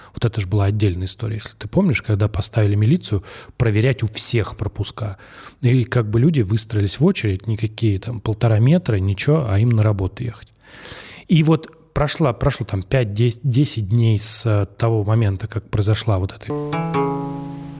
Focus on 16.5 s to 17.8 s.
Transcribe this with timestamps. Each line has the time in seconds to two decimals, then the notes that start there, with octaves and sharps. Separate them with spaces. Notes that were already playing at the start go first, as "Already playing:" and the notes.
Already playing: D3
16.73 E3
16.94 C#3